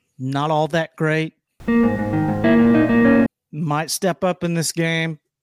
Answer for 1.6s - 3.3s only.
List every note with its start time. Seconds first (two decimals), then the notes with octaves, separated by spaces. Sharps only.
1.68 A#3
1.83 G#2
1.99 G#2
2.13 D#3
2.28 G#2
2.44 A#3 E4
2.59 A#2
2.74 A#2 D#4
2.89 A#3
3.05 A#2 C#4